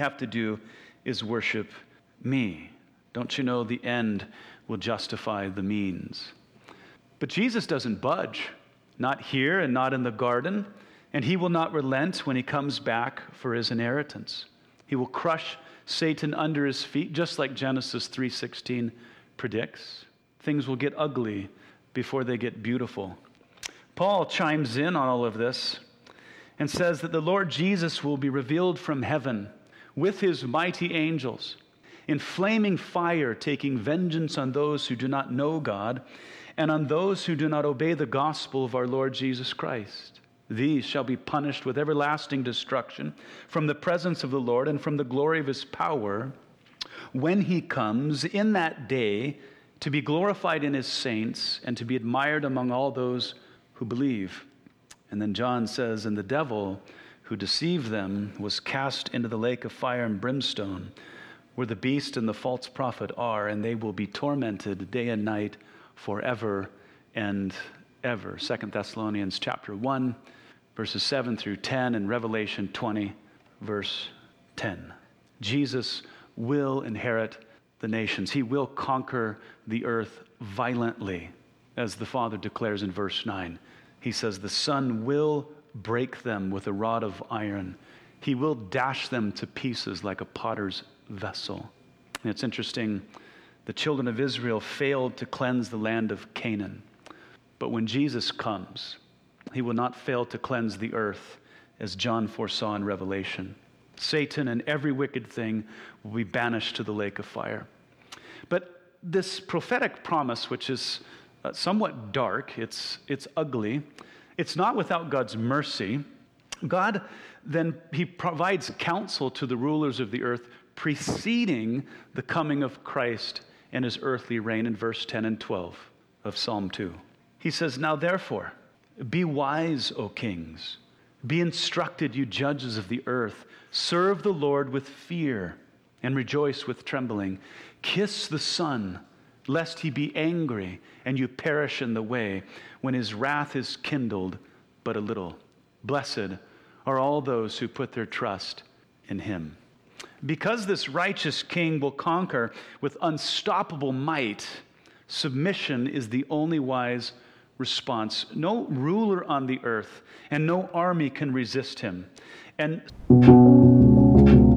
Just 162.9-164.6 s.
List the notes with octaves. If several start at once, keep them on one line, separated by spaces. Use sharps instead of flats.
B2
B2
C#4
B2
C#2
C#4
C#2
B2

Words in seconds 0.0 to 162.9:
have to do is worship me. Don't you know the end will justify the means? But Jesus doesn't budge, not here and not in the garden, and he will not relent when he comes back for his inheritance. He will crush Satan under his feet just like Genesis 3:16 predicts. Things will get ugly before they get beautiful. Paul chimes in on all of this and says that the Lord Jesus will be revealed from heaven with his mighty angels in flaming fire, taking vengeance on those who do not know God and on those who do not obey the gospel of our Lord Jesus Christ. These shall be punished with everlasting destruction from the presence of the Lord and from the glory of his power when he comes in that day to be glorified in his saints and to be admired among all those who believe. And then John says, And the devil who deceived them was cast into the lake of fire and brimstone where the beast and the false prophet are, and they will be tormented day and night forever and ever. Second Thessalonians chapter 1, verses 7 through 10, and Revelation 20, verse 10. Jesus will inherit the nations. He will conquer the earth violently, as the Father declares in verse 9. He says, The Son will break them with a rod of iron. He will dash them to pieces like a potter's vessel. And it's interesting, the children of Israel failed to cleanse the land of Canaan. But when Jesus comes, he will not fail to cleanse the earth, as John foresaw in Revelation. Satan and every wicked thing will be banished to the lake of fire. But this prophetic promise, which is uh, somewhat dark, it's, it's ugly, it's not without God's mercy. God then he provides counsel to the rulers of the earth preceding the coming of Christ and his earthly reign in verse 10 and 12 of Psalm 2. He says, Now therefore, be wise, O kings. Be instructed, you judges of the earth. Serve the Lord with fear and rejoice with trembling. Kiss the Son, lest he be angry and you perish in the way when his wrath is kindled but a little. Blessed are all those who put their trust in him. Because this righteous king will conquer with unstoppable might, submission is the only wise response. No ruler on the earth and no army can resist him. And